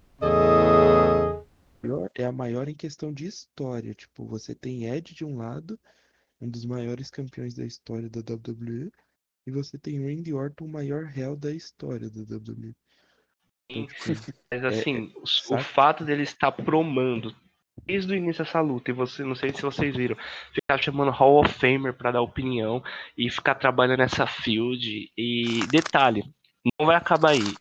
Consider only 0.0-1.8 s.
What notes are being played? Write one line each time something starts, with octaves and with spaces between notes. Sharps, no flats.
E2 A2 C#3 G#4 A4 D#5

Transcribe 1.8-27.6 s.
maior, é a maior em questão de história. Tipo, você tem Ed de um lado, um dos maiores campeões da história da WWE, e você tem Randy Orton, o maior réu da história da WWE. Então, tipo, Mas assim, o, o fato dele estar promando desde o início dessa luta, e você, não sei se vocês viram, ficar chamando Hall of Famer pra dar opinião e ficar trabalhando nessa field. E detalhe, não vai acabar aí.